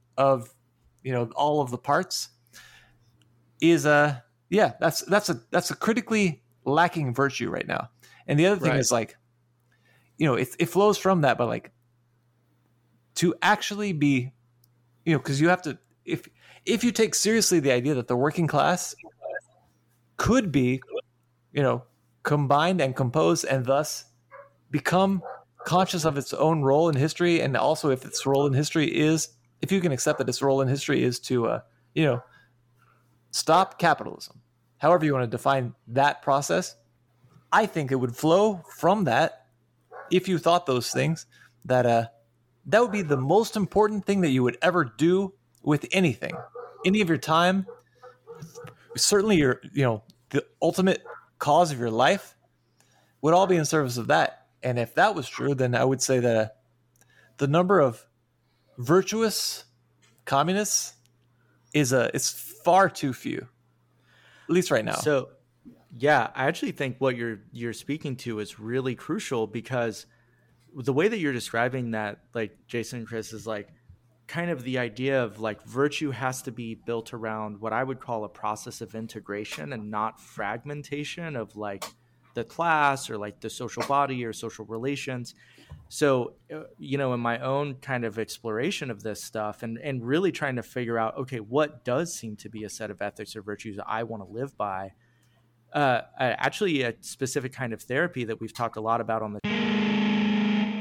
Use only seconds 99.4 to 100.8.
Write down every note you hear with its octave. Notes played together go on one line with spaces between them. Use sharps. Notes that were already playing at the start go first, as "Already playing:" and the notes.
G#3 A#3